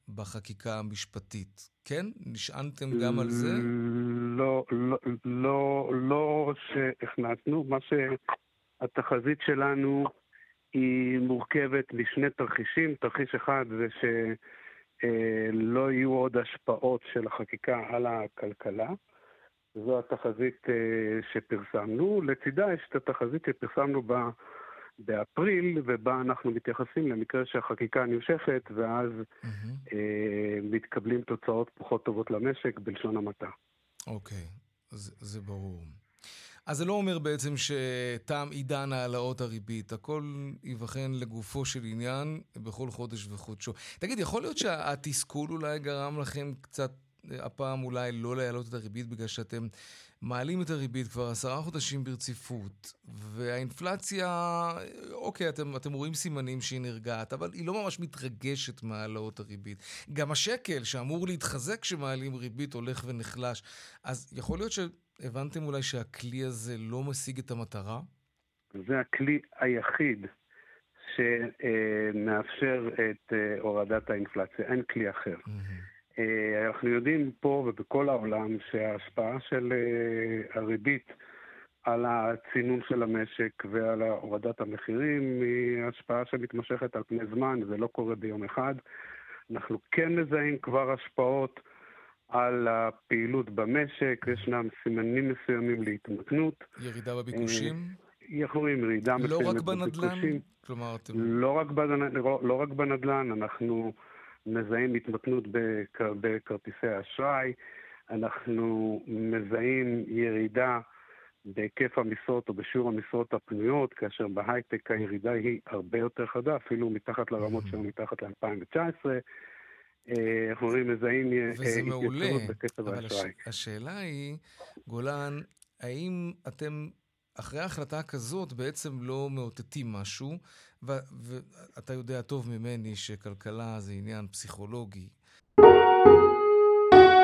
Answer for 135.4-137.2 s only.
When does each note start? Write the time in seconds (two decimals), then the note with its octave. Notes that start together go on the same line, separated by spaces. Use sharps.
135.58 G#4
135.63 F#4 A#4
136.05 G#4
136.92 F#4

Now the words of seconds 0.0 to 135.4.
בחקיקה המשפטית. כן? נשענתם גם על זה? לא, לא, לא, לא שהכנסנו. מה שהתחזית שלנו היא מורכבת משני תרחישים. תרחיש אחד זה שלא יהיו עוד השפעות של החקיקה על הכלכלה. זו התחזית אה, שפרסמנו. לצידה יש את התחזית שפרסמנו בה באפריל, ובה אנחנו מתייחסים למקרה שהחקיקה נמשכת, ואז mm-hmm. אה, מתקבלים תוצאות פחות טובות למשק, בלשון המעטה. אוקיי, זה, זה ברור. אז זה לא אומר בעצם שתם עידן העלאות הריבית, הכל ייבחן לגופו של עניין בכל חודש וחודשו. תגיד, יכול להיות שהתסכול אולי גרם לכם קצת הפעם אולי לא להעלות את הריבית בגלל שאתם מעלים את הריבית כבר עשרה חודשים ברציפות, והאינפלציה, אוקיי, אתם, אתם רואים סימנים שהיא נרגעת, אבל היא לא ממש מתרגשת מהעלאות הריבית. גם השקל, שאמור להתחזק כשמעלים ריבית, הולך ונחלש. אז יכול להיות שהבנתם אולי שהכלי הזה לא משיג את המטרה? זה הכלי היחיד שמאפשר את אה, הורדת האינפלציה, אין כלי אחר. Mm-hmm. אה, אנחנו יודעים פה ובכל העולם שההשפעה של אה, הריבית על הצינון של המשק ועל הורדת המחירים היא השפעה שמתמשכת על פני זמן, זה לא קורה ביום אחד. אנחנו כן מזהים כבר השפעות על הפעילות במשק, ישנם סימנים מסוימים להתמתנות. ירידה בביקושים? אה, אנחנו רואים ירידה מסוימת בביקושים. לא רק בנדל"ן? כלומר, אתם... לא רק, בנדל"ן, לא, לא רק בנדל"ן, אנחנו... מזהים התמתנות בכרטיסי האשראי, אנחנו מזהים ירידה בהיקף המשרות או בשיעור המשרות הפנויות, כאשר בהייטק הירידה היא הרבה יותר חדה, אפילו מתחת לרמות שלנו מתחת ל-2019. אה, אנחנו רואים מזהים אה, התייצבות בקצב האשראי. הש... השאלה היא, גולן, האם אתם אחרי החלטה כזאת בעצם לא מאותתים משהו, ואתה יודע טוב ממני שכלכלה זה עניין פסיכולוגי